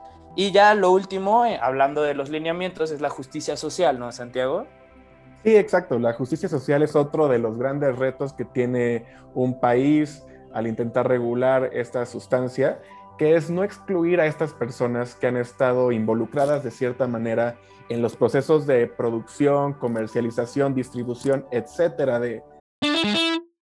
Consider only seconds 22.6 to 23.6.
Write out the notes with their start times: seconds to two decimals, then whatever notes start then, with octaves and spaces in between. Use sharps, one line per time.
22.83 D4
22.93 E4
23.04 G#3
23.14 E4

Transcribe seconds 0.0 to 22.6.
Y ya lo último, eh, hablando de los lineamientos, es la justicia social, ¿no, Santiago? Sí, exacto. La justicia social es otro de los grandes retos que tiene un país al intentar regular esta sustancia, que es no excluir a estas personas que han estado involucradas de cierta manera en los procesos de producción, comercialización, distribución, etcétera, de,